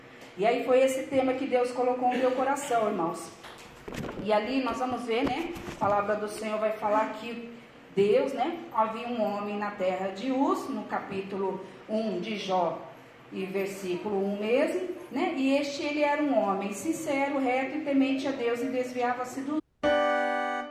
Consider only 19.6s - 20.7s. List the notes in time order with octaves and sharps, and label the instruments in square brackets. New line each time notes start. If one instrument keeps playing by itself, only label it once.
[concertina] B3 G4 F#5 [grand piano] D4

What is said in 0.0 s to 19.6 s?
E aí foi esse tema que Deus colocou no meu coração, irmãos. E ali nós vamos ver, né? A palavra do Senhor vai falar que Deus, né? Havia um homem na terra de Uz, no capítulo 1 de Jó, e versículo 1 mesmo, né? E este ele era um homem sincero, reto e temente a Deus e desviava-se do